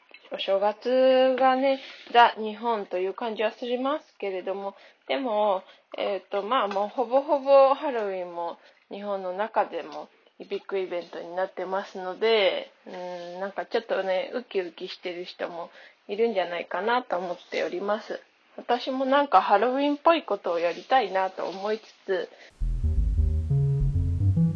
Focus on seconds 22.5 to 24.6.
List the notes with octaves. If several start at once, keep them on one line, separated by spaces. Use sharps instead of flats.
E1
D#2
G#1
D#2
C#3
F1
F2
G2
E3